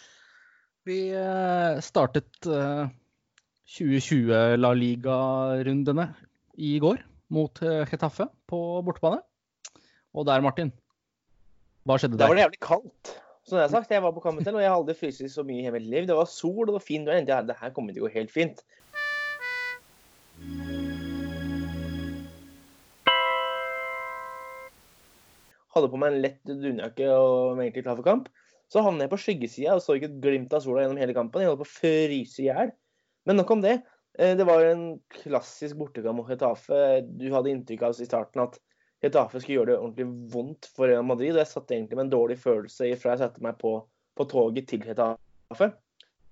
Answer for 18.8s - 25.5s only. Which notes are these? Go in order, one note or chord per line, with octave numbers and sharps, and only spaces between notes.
D5
B4
E2 C#4 G#6
C5 E5 B5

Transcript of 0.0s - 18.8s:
Vi eh, startet eh, 2020 La Liga-rundene i går mot Chetaffe Getafe på bortebane. Og der, Martin, hva skjedde var der? det jævlig kaldt. Som jeg har sagt, jeg var på Camel og jeg har aldri fryst så mye i hele mitt liv. Det var sol og det var fint. Og jeg det her kommer til å gå helt fint.